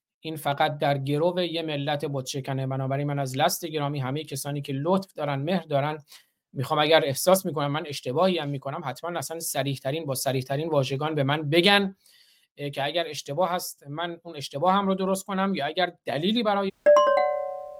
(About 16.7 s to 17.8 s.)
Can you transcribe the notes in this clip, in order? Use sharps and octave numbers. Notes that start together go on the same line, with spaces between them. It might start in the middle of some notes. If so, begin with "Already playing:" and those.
D5
C6
C#5
F#5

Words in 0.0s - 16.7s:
این فقط در گرو یه ملت بتشکنه بنابراین من از لست گرامی همه کسانی که لطف دارن مهر دارن می‌خوام اگر احساس می‌کنم من اشتباهی هم می‌کنم حتما اصلا سریح ترین با سریح ترین واژگان به من بگن. که اگر اشتباه هست من اون اشتباه هم رو درست کنم یا اگر دلیلی برای